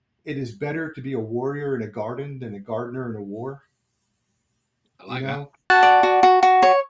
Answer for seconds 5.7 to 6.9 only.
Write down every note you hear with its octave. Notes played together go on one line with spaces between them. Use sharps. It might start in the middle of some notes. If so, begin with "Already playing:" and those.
Already playing: F#4 F#5 A5
D5
F#4
F#4
F#4
C#5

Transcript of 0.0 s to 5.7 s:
it is better to be a warrior in a garden than a gardener in a war. I like you know? that.